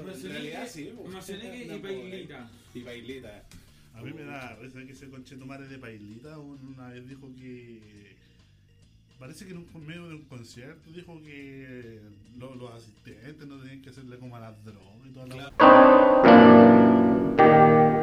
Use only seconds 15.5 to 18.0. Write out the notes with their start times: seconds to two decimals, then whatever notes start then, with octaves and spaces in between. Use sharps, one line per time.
15.60 C4 D4 D#4 B4 C#5
16.24 F#2 A#2 E3 A#3 D4
17.38 A#2 D#3 G4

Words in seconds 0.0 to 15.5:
En Marcianeque- realidad sí. pues. Marcianeque y No, Pailita. Y Pailita. A mí me da risa que ese conchetumare de Pailita una vez dijo que. Parece que en un medio de un concierto dijo que lo- los asistentes no tenían que hacerle como a las drogas y toda la Claro,